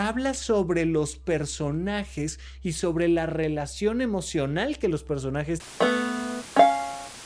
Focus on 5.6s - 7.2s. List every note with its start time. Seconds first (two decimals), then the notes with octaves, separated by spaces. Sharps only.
5.80 A3 B3
6.56 C#4 F5